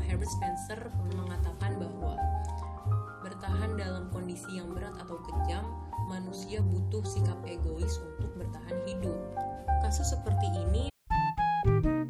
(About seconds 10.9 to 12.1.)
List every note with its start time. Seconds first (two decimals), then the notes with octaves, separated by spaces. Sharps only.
11.10 D3 E3 A5
11.38 E3 G#5
11.64 A2 D#3 G4
11.83 C3 A#3 D#4